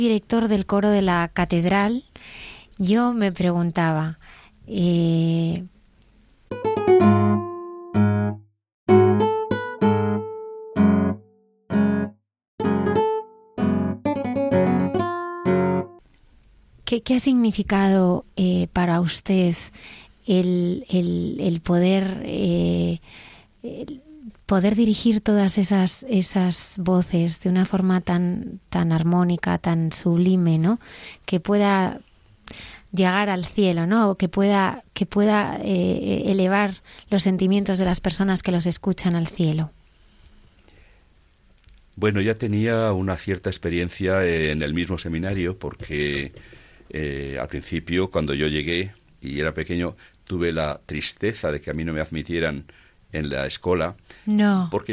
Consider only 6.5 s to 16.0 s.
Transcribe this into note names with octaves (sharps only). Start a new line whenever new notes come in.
B4
A4
G#4
F#4
G#2 G#3 F4
G#2 G#3
G#2 G#3 F#4
A4
B4
G#2 G#3 A4
F#2 C#3 G#3
F#2 C#3 G#3
A4
F#2 C#3 G#3 G#4
G#4
A4
F#2 C#3 G#3 B3
D4
C#4
B3
C#4
F#2 C#3 F#3 C#4
B3
C#4
F#4
F4
F#2 C#3 F#3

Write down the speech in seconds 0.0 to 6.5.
director del coro de la catedral, yo me preguntaba, eh,